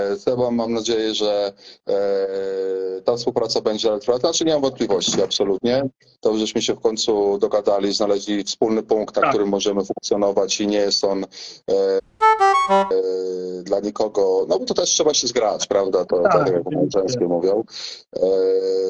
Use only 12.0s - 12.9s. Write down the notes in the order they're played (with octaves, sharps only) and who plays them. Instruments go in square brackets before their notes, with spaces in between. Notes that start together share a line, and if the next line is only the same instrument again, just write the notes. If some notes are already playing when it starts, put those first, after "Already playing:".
[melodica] A4
G4
C#6
G3